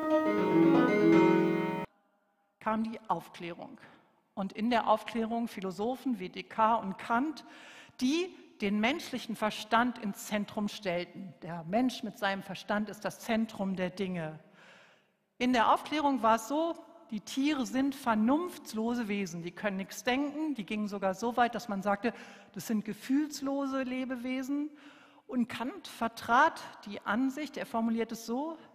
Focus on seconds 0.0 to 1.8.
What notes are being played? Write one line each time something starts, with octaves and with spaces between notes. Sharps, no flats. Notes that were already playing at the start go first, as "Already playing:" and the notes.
Already playing: D#4
D#4
G#3
F#3
E3
C#4
B3
G#3
E3
F#3